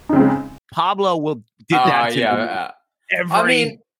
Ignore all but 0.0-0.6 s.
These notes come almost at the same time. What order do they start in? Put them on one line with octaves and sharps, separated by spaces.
D#4 C#3 C4 G#3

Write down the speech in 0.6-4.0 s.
Pablo will did Uh, that to yeah. uh, every. I mean,